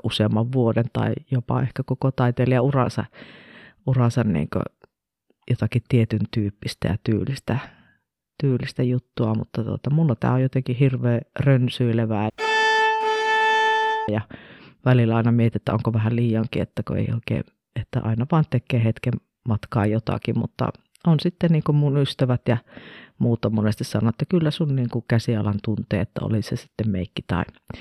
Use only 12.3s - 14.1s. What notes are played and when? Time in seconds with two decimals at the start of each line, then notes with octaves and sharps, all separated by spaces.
12.40 A4
13.03 A4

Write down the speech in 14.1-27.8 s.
ja välillä aina mietit, että onko vähän liiankin, että kun ei oikein, että aina vaan tekee hetken matkaa jotakin, mutta on sitten niin kuin mun ystävät ja muut on monesti sanonut, että kyllä sun niin kuin käsialan tuntee, että oli se sitten meikki tai